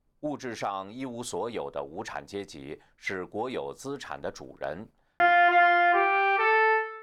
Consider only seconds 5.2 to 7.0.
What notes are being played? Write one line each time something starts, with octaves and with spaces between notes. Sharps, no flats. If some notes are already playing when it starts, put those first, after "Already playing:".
Already playing: F4
F4
G4
A4